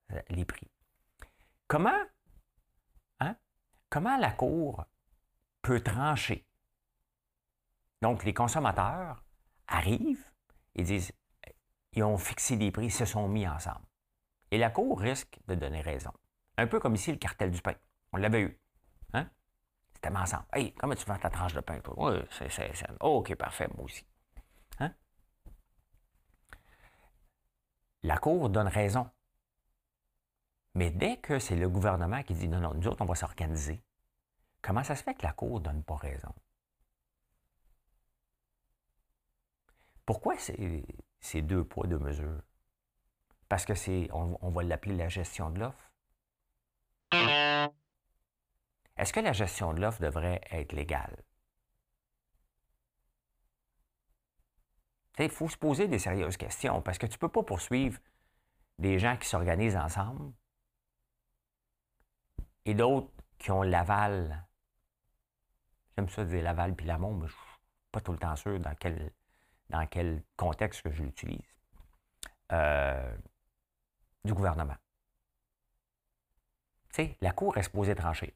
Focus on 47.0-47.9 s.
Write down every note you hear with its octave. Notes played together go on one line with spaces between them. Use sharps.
F3
A#2
D3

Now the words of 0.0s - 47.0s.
euh, les prix. Comment, comment la Cour peut trancher? Donc, les consommateurs arrivent, ils disent, ils ont fixé des prix, ils se sont mis ensemble. Et la Cour risque de donner raison. Un peu comme ici le cartel du pain. On l'avait eu. Hein? C'était ensemble. Hey, comment tu vends ta tranche de pain? Oui, c'est, c'est. OK, parfait, moi aussi. Hein? La Cour donne raison. Mais dès que c'est le gouvernement qui dit non, non, nous autres, on va s'organiser, comment ça se fait que la Cour ne donne pas raison? Pourquoi c'est deux poids, deux mesures? Parce que c'est, on, va l'appeler la gestion de l'offre.